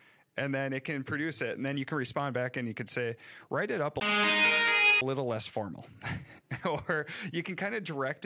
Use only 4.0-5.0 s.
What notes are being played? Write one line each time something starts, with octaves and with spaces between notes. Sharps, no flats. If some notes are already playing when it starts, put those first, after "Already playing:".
G#3
D#4
A#4
G#4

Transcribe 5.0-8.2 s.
little less formal or you can kind of direct